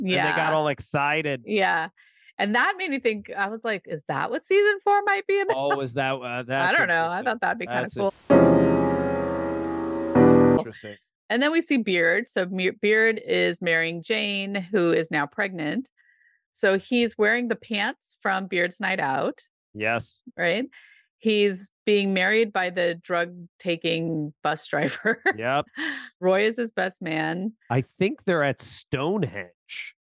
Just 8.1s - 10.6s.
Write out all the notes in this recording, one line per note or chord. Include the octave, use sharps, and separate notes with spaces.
E2 C3 F3 G#3 C#4
E2 B2 G3 B3 D4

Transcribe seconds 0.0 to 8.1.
And they got all excited. Yeah. And that made me think, I was like, is that what season four might be about? Oh, is that uh, I don't know. I thought that'd be kind of cool.